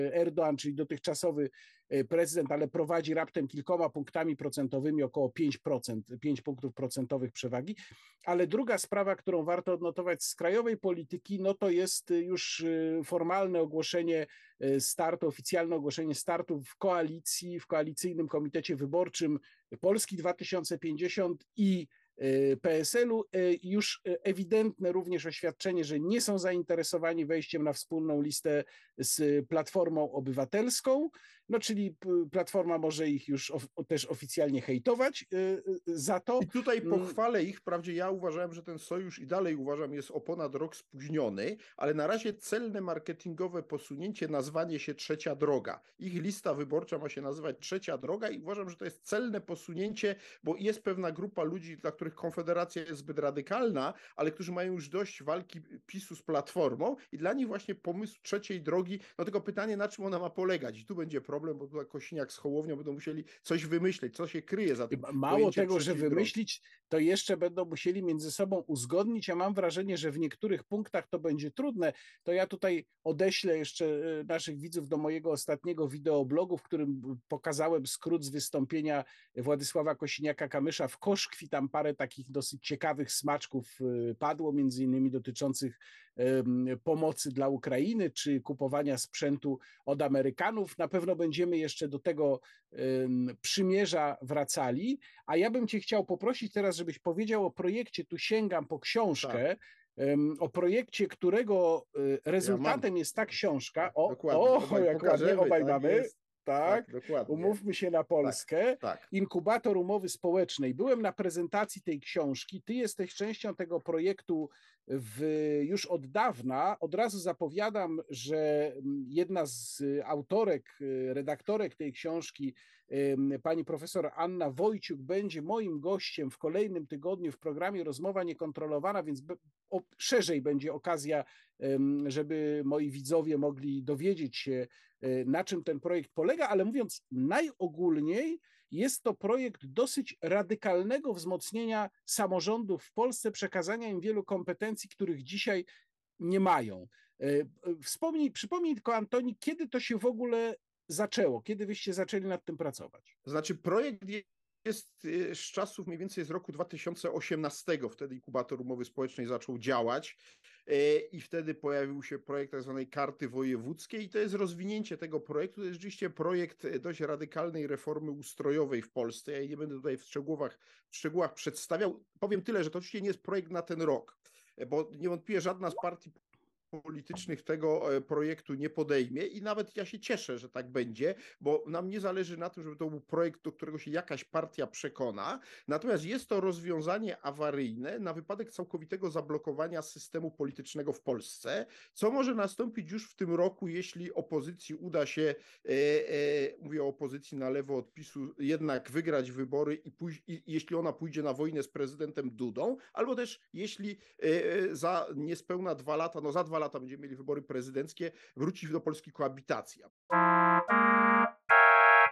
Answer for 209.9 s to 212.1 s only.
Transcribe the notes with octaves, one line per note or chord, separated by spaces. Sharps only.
F3 E4
G#3 A#3 A#4
A#4 C#5 E5 F5 G5 G#5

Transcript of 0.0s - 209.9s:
Erdoğan, czyli dotychczasowy e, prezydent, ale prowadzi raptem kilkoma punktami procentowymi, około 5%, 5 punktów procentowych przewagi. Ale druga sprawa, którą warto odnotować z krajowej polityki, no to jest już formalne ogłoszenie startu, oficjalne ogłoszenie startu w koalicji, w koalicyjnym komitecie wyborczym Polski 2050 i PSL-u e, już ewidentne również oświadczenie, że nie są zainteresowani wejściem na wspólną listę z Platformą Obywatelską, no czyli Platforma może ich już też oficjalnie hejtować e, za to. I tutaj mm. pochwalę ich, wprawdzie ja uważałem, że ten sojusz i dalej uważam jest o ponad rok spóźniony, ale na razie celne marketingowe posunięcie, nazwanie się Trzecia Droga. Ich lista wyborcza ma się nazywać Trzecia Droga i uważam, że to jest celne posunięcie, bo jest pewna grupa ludzi, dla których Konfederacja jest zbyt radykalna, ale którzy mają już dość walki PiSu z Platformą i dla nich właśnie pomysł trzeciej drogi, no tylko pytanie, na czym ona ma polegać. I tu będzie problem, bo tutaj Kosiniak z Hołownią będą musieli coś wymyśleć, co się kryje za tym. Mało tego, że wymyślić, drogi. to jeszcze będą musieli między sobą uzgodnić, a mam wrażenie, że w niektórych punktach to będzie trudne. To ja tutaj odeślę jeszcze e, naszych widzów do mojego ostatniego wideoblogu, w którym pokazałem skrót z wystąpienia Władysława Kosiniaka-Kamysza w Koszkwi, tam parę takich dosyć ciekawych smaczków y, padło, między innymi dotyczących pomocy dla Ukrainy czy kupowania sprzętu od Amerykanów. Na pewno będziemy jeszcze do tego przymierza wracali, a ja bym Cię chciał poprosić teraz, żebyś powiedział o projekcie, tu sięgam po książkę, tak o projekcie, którego y, rezultatem ja jest ta książka. O, o jak ładnie obaj tak mamy. Tak, tak dokładnie. umówmy się na Polskę. Tak, tak. Inkubator umowy społecznej. Byłem na prezentacji tej książki. Ty jesteś częścią tego projektu w, już od dawna. Od razu zapowiadam, że jedna z autorek, redaktorek tej książki, pani profesor Anna Wojciuk, będzie moim gościem w kolejnym tygodniu w programie Rozmowa Niekontrolowana, więc szerzej będzie okazja, żeby moi widzowie mogli dowiedzieć się, e, na czym ten projekt polega, ale mówiąc najogólniej, jest to projekt dosyć radykalnego wzmocnienia samorządów w Polsce, przekazania im wielu kompetencji, których dzisiaj nie mają. E, wspomnij, przypomnij tylko, Antoni, kiedy to się w ogóle zaczęło? Kiedy wyście zaczęli nad tym pracować? Znaczy, projekt jest y, z czasów mniej więcej z roku 2018, wtedy inkubator umowy społecznej zaczął działać y, i wtedy pojawił się projekt tak zwanej karty wojewódzkiej i to jest rozwinięcie tego projektu. To jest rzeczywiście projekt dość radykalnej reformy ustrojowej w Polsce. Ja nie będę tutaj w szczegółach, w szczegółach przedstawiał. Powiem tyle, że to oczywiście nie jest projekt na ten rok, bo niewątpliwie żadna z partii politycznych tego e, projektu nie podejmie i nawet ja się cieszę, że tak będzie, bo nam nie zależy na tym, żeby to był projekt, do którego się jakaś partia przekona, natomiast jest to rozwiązanie awaryjne na wypadek całkowitego zablokowania systemu politycznego w Polsce, co może nastąpić już w tym roku, jeśli opozycji uda się, e, e, mówię o opozycji na lewo od PiSu, jednak wygrać wybory i, pój- i jeśli ona pójdzie na wojnę z prezydentem Dudą, albo też jeśli e, za niespełna dwa lata, no za dwa lata będziemy mieli wybory prezydenckie, wróci do Polski koabitacja.